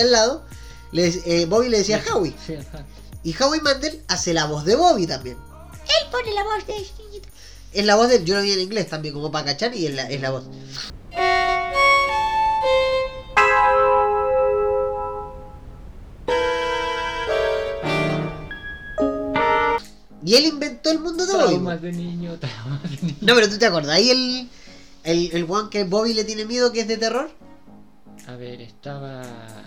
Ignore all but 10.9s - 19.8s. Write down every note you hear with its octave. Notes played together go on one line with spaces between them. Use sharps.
F#4 F5
C#5 C#6
A5
C5
G#4 C5 G#5 B5 E6
E4 A#4 B4 A5 A#5 G6 G#6
G4 A4 C#5 D#5 E5
A#2 D#3 F#3 D4 G4
G#6
C#4 G#4 D#5
D4 A4 A#4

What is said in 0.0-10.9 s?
al lado, eh, Bobby le decía Howie. Sí. Y Howie Mandel hace la voz de Bobby también. Él pone la voz de. Es la voz de. Yo lo vi en inglés también, como para cachar, y es la, es la voz.